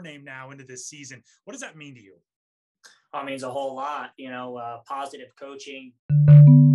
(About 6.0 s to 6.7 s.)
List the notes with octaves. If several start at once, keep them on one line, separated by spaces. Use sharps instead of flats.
D3
D3
B3